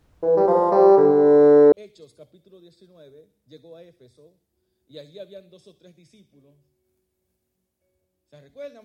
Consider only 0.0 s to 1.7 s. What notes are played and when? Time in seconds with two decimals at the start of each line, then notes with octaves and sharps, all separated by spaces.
0.23 E3
0.37 G3
0.48 F3
0.72 G3
0.98 D3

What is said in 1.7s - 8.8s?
Hechos, capítulo 19, llegó a Éfeso y allí habían dos o tres discípulos. ¿Se recuerdan,